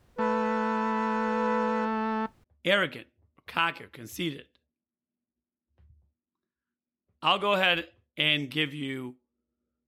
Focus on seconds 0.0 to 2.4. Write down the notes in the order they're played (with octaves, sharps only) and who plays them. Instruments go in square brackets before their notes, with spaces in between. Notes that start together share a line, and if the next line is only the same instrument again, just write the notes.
[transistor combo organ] A3 [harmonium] B4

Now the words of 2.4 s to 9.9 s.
arrogant, or cocky, or conceited. I'll go ahead and give you